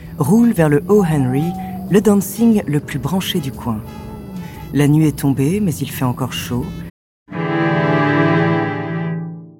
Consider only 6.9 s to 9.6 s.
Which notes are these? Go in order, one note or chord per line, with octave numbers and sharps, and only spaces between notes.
A2 D3 E3 E4 G4 G#4